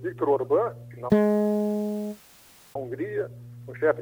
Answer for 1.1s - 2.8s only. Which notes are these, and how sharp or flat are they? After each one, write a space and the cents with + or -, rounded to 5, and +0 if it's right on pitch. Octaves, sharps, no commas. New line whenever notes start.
G#3 +15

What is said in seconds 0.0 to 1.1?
Viktor Orbán, na